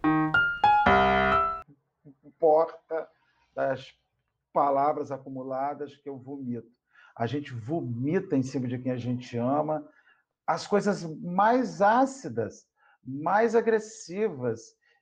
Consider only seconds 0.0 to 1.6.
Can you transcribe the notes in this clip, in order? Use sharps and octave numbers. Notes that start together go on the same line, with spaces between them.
D#3
F6
G#5
C2
E6